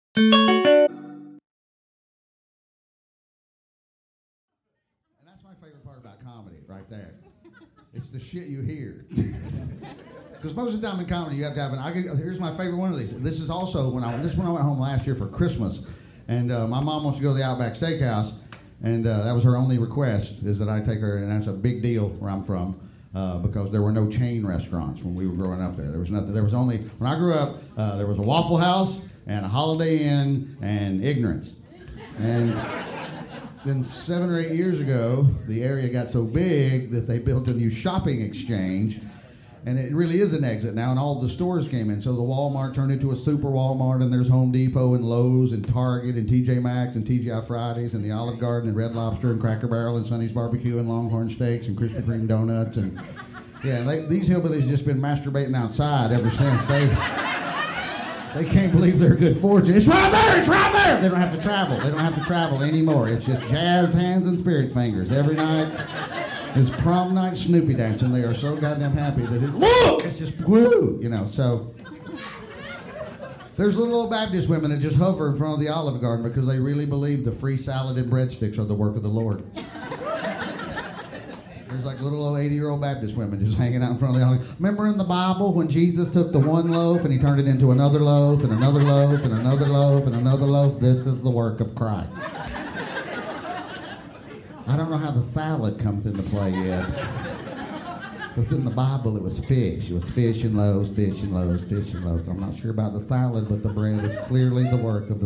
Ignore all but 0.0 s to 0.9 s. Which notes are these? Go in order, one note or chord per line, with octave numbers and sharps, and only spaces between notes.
A3
C#5
F#4
D4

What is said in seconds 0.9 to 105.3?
that's my favorite part about comedy, right there. It's the shit you hear. Because most of the time in comedy, you have to have an. I, get- here's my favorite one of these. This is also when I. This is when I went home last year for Christmas, and uh, my mom wants to go to the Outback Steakhouse, and uh, that was her only request is that I take her, and that's a big deal where I'm from. Uh, because there were no chain restaurants when we were growing up there. There was nothing. There was only when I grew up. Uh, there was a Waffle House and a Holiday Inn and Ignorance, and then seven or eight years ago, the area got so big that they built a new shopping exchange, and it really is an exit now. And all the stores came in, so the Walmart turned into a super Walmart, and there's Home Depot and Lowe's and Target and TJ Maxx and TGI Fridays and the Olive Garden and Red Lobster and Cracker Barrel and Sonny's Barbecue and Longhorn Steaks and Krispy Kreme donuts and yeah, they, these hillbillies just been masturbating outside ever since they. They can't believe their good fortune. It's right there. It's right there. They don't have to travel. They don't have to travel anymore. It's just jazz hands and spirit fingers every night. It's prom night Snoopy dancing. They are so goddamn happy that it, look, it's just woo, you know. So there's little old Baptist women that just hover in front of the Olive Garden because they really believe the free salad and breadsticks are the work of the Lord. There's like little old 80 year old Baptist women just hanging out in front of the olive. Remember in the Bible when Jesus took the one loaf and he turned it into another loaf and another loaf and another loaf and another loaf? This is the work of Christ. I don't know how the salad comes into play yet. Because in the Bible it was fish. It was fish and loaves, fish and loaves, fish and loaves. I'm not sure about the salad, but the bread is clearly the work of the